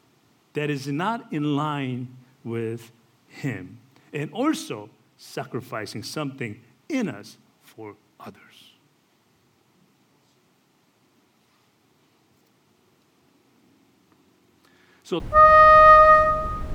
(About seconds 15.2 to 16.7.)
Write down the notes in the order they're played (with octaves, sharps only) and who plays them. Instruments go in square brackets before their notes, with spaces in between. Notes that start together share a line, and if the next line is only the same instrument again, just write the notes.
[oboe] D#5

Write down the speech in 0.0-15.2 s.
that is not in line with Him, and also sacrificing something in us for others. So,